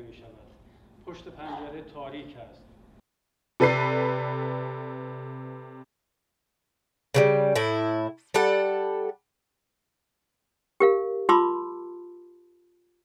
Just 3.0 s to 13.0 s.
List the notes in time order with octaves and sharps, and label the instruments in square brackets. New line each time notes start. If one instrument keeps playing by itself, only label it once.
[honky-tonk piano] C3 A4 B4 D5 C7
[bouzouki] C#3 F3 G3
A2 E4
G3 A4 F#5
[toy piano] G4 A#4 F5
F4 A5 B5 C6 D6 E6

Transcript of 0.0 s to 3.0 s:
می شود پشت پنجره تاریک است.